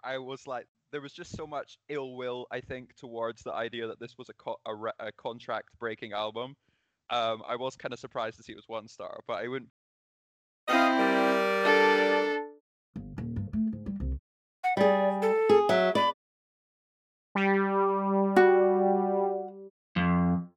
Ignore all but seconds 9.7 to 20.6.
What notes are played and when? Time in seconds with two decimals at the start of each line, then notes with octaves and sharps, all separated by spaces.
10.68 C4 E4 D#5 F5
10.98 G3 A#4 D5
11.63 D4 A4
12.96 G1
13.18 D#1
13.36 G2
13.53 A3
13.73 G#2
13.86 G3
14.00 C2
14.64 F#5
14.77 G3 G#4 D5
15.22 A4
15.49 G#4
15.69 F#3 E5
15.95 D5 B5
17.35 G3
18.36 F#4
19.96 F2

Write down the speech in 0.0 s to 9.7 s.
I was like, there was just so much ill will, I think, towards the idea that this was a, co- a, re- a contract breaking album um, I was kind of surprised to see it was one star, but I wouldn't